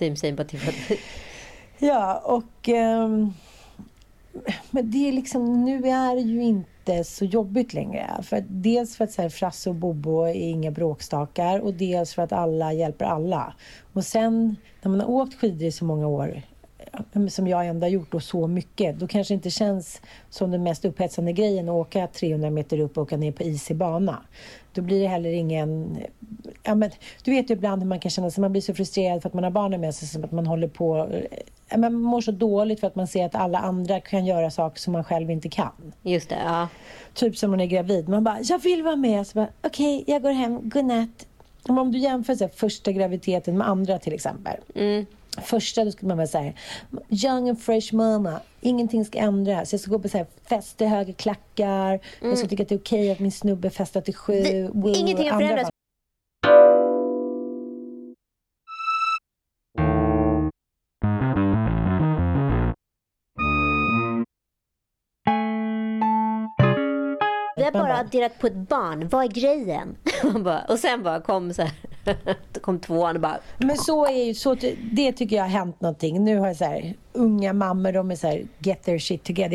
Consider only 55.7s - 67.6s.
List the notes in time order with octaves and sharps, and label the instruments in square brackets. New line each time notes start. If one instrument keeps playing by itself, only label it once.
[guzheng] B3 D4 E4 F4 G4
[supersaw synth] E6
[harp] D#2 [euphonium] A2
[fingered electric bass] G#2
C3
G2
A2
A1
F#2
D#3
F2
C#3
A#1
[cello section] D2 [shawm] D#6
[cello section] A#2
[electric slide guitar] A3 [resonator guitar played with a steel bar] G#5
[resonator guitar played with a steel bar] A5
[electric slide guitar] C3 G3 F4 [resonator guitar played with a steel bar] G#4 D5
[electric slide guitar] C#4
[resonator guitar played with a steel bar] G#4 [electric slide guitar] G#5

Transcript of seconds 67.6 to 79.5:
Vi har bara adderat på ett barn. Vad är grejen? och sen bara kom så här, kom tvåan och bara... Men så är ju, så, det tycker jag har hänt någonting. Nu har jag så här, unga mammor, de är så här, get their shit together.